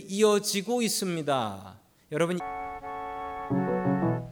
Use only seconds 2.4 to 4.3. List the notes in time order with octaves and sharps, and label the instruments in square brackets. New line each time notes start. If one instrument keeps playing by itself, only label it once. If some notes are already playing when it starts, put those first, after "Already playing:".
Already playing: [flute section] C#4 A4 F#5 C#6
C#4 A4 F#5 C#6
[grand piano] C#3 F#3 [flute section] F#4 A4 C#5
[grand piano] F#3 B3
C#3 F#3
B2 E3